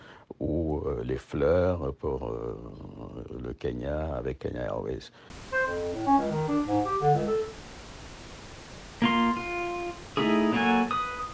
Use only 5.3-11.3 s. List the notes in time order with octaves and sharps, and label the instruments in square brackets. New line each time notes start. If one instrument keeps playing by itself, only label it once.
[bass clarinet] C5
F2
A2
C#4
C#2
D#3
D4
G#2
G4
D3
C#2
A4
[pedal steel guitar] A#3 F4 C6
F4
A3 D#4 E4 G#4
F#3 A#3 F#4 A4 G#5
B4 D#6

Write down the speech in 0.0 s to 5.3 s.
ou les fleurs pour le Kenya avec Kenya Airways.